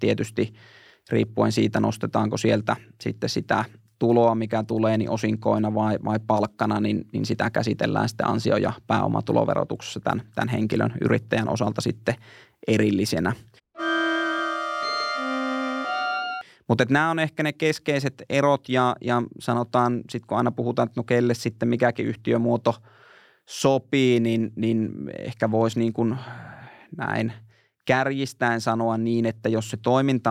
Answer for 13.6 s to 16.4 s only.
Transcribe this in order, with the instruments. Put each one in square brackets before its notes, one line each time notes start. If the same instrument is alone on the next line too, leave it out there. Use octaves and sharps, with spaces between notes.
[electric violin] E4 G6 [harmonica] D5 D#5 F5
[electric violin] C7
C4
F#5 F6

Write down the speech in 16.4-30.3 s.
Mutta nämä on ehkä ne keskeiset erot ja, ja sanotaan sitten kun aina puhutaan, että no kelle sitten mikäkin yhtiömuoto sopii, niin, niin ehkä voisi niin kuin näin kärjistäen sanoa niin, että jos se toiminta